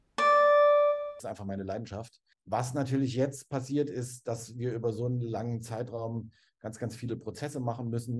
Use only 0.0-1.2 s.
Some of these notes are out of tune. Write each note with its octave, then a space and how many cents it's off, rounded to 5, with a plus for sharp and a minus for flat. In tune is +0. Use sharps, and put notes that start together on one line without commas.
D5 -5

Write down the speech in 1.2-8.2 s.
ist einfach meine Leidenschaft. Was natürlich jetzt passiert ist, dass wir über so einen langen Zeitraum ganz, ganz viele Prozesse machen müssen.